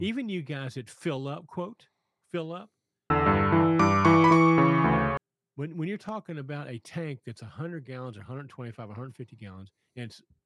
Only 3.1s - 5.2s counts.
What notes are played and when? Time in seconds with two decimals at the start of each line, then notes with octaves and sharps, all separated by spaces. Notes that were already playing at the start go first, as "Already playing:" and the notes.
Already playing: E2 D3 E6
3.26 G2
3.52 E3
3.79 G2 D6
4.05 E3 C#6
4.24 B5
4.31 E3 C#6
4.58 C#3
4.84 D2